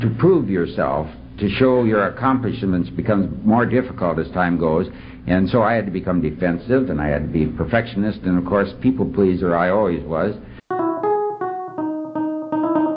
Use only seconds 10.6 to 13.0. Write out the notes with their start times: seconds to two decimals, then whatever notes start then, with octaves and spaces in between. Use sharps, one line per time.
10.71 F#4
10.79 E4
11.03 G#4
11.41 F#4
11.78 D#4
12.15 D#4
12.52 D#4
12.63 E4
12.75 D#4